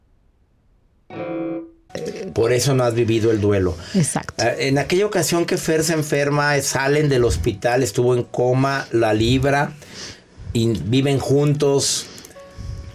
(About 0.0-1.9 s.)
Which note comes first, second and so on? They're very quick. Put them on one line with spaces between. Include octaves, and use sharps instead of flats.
F#4 E3 D3 F3